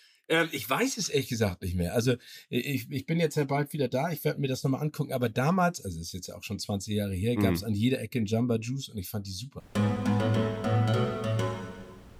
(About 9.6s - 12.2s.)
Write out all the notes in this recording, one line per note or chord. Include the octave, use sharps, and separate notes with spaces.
G#2 B3
G#2 B3
A2
F#2 A3
A2 B3
A2
B2 A3
A2
F#2